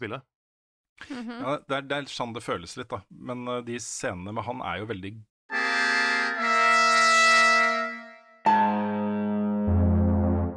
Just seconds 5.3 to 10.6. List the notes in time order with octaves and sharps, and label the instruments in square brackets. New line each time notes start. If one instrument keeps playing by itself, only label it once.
[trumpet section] A#3 C4 G4 G#4 A5
A#3 E5
[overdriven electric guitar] G#2 [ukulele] A5
[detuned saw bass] F2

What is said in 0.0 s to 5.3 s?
spillet. Mhm. Ja, det, er, det er sånn det føles litt, da. Men de scenene med han er jo veldig